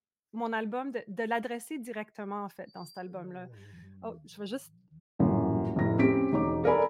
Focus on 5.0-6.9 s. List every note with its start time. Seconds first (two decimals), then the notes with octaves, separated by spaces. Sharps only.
5.19 D#1 A1 F#2
5.76 F1 A2 A#6
5.98 C4 C#4 G4 B6 D7
6.32 E1 D#4 C#5 D6
6.64 A4 A#4 D5 G#5 B5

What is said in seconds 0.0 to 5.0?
mon album, de, de l'adresser directement, en fait, dans cet album-là. Oh, je vais juste